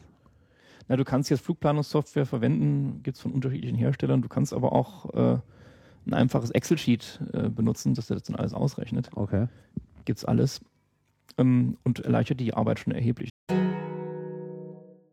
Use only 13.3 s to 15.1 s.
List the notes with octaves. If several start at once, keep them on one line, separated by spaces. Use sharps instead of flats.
D#3 F#3 F#4 G#4 B4 G#5